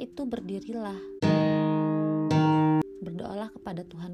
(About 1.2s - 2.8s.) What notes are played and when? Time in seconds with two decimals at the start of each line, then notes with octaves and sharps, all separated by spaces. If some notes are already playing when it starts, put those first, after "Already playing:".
1.22 D#3 G#3
2.31 D#3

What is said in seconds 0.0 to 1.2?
itu berdirilah,